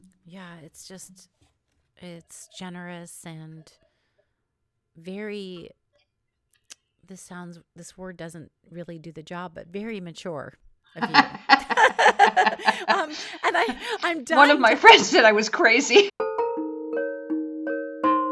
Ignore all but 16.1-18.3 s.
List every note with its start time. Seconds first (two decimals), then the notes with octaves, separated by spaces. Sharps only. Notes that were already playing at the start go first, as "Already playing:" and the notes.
16.20 A4 C5 A5
16.38 A#4 A#5
16.57 D#4
16.93 A#4 C#5
17.30 D#4
17.67 A#4 C#5
18.04 D#4 C5 C6